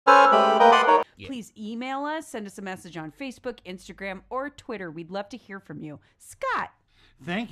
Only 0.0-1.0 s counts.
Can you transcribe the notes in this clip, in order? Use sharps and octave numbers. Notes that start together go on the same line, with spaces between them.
C#4 A4 B4 C5 G#5 F6
G#3 A3 G4 B5
A#3 A#4 B4 D#5 G5
F#5 A5 B5 C6 D6 D#6
D#4 A#4 C#5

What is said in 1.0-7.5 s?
Please email us, send us a message on Facebook, Instagram, or Twitter. We'd love to hear from you. Scott, Thank